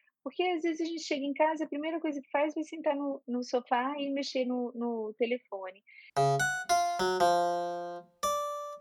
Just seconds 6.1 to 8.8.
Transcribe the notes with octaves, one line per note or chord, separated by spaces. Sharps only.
C#3
F#5
F4
F#3
F3
D5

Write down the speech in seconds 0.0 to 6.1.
porque às vezes a gente chega em casa, a primeira coisa que faz é sentar no, no sofá e mexer no, no telefone.